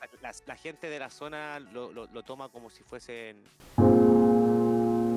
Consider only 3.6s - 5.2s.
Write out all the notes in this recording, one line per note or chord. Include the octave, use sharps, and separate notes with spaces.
A#2 G#3 C4